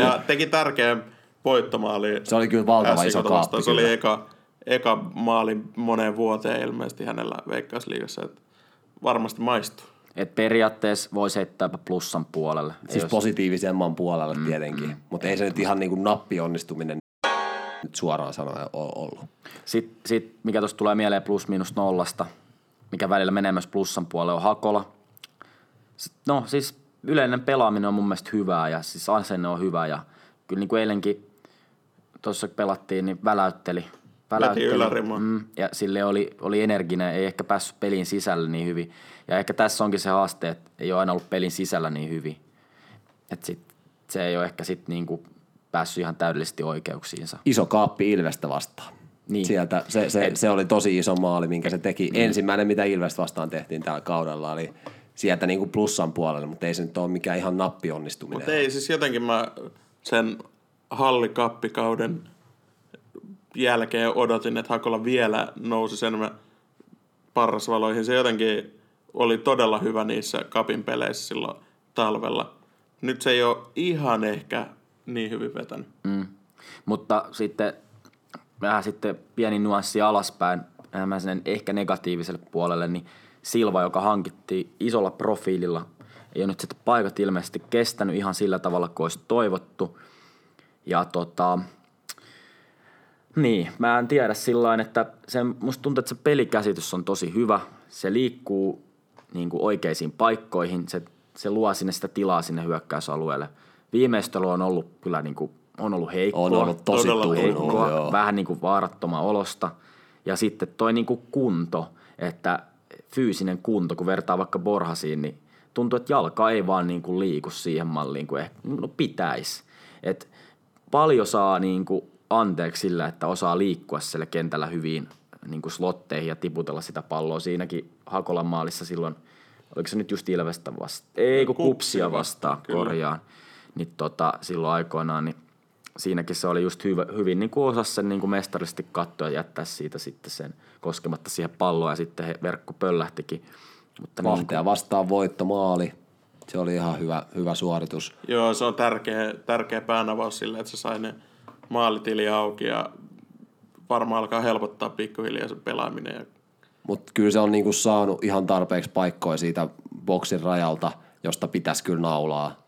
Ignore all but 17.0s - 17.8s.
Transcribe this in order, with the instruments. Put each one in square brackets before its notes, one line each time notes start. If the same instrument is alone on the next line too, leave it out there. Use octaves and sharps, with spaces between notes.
[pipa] G#3 A#3 G4 C#5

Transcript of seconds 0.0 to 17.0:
ja teki tärkeän voittomaali. Se oli kyllä valtava iso kaappi Se oli eka, eka maali moneen vuoteen ilmeisesti hänellä Veikkausliigassa, että varmasti maistuu. Et periaatteessa voisi heittää plussan puolelle. Siis jos- positiivisemman puolelle mm, tietenkin, mm, mutta ei se nyt ihan niin kuin nappionnistuminen